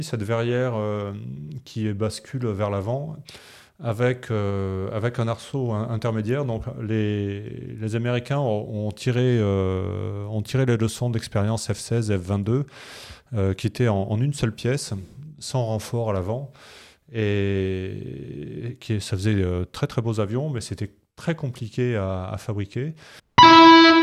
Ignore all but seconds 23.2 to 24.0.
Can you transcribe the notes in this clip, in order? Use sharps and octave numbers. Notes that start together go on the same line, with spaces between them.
E4 B5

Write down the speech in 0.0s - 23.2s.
Cette verrière euh, qui bascule vers l'avant avec, euh, avec un arceau in- intermédiaire. Donc, les, les Américains ont, tiré, euh, ont tiré les leçons d'expérience F-16, F-22, euh, qui étaient en, une seule pièce, sans renfort à l'avant. Et qui, ça faisait très très beaux avions, mais c'était très compliqué à, fabriquer